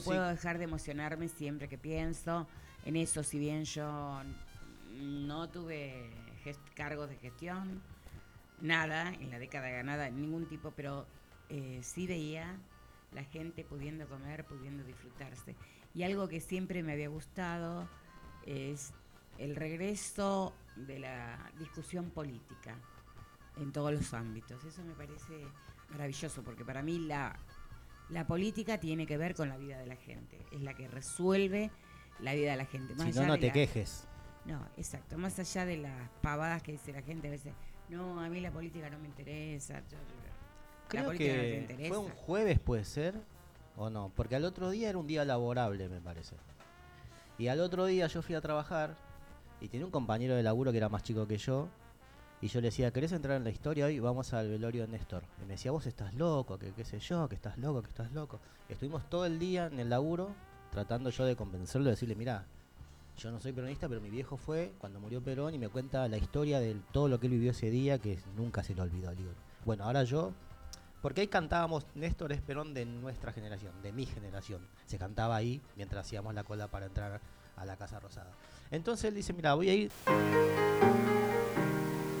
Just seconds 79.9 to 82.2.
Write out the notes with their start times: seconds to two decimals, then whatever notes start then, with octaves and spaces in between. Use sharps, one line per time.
80.07 G#2 D#3 G#3 C5
80.32 A#4
80.57 G#4
80.81 A#2 G#3 G4
81.07 G#4
81.31 A#4
81.56 C3 D#3 G3